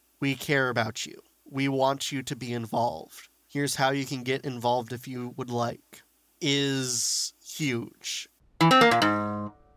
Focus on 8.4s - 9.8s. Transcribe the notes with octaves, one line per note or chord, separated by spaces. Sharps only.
E3
C4
A#3
A#2
G#2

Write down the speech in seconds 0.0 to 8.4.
we care about you, we want you to be involved. Here's how you can get involved if you would like, is huge.